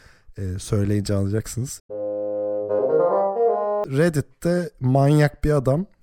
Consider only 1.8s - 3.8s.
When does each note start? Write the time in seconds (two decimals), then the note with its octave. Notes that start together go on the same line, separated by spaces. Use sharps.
1.90 G#2
2.69 G#2
2.79 C3
2.89 D#3
2.99 F3
3.10 G3
3.36 A#3
3.48 G#3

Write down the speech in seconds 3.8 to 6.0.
Reddit'te manyak bir adam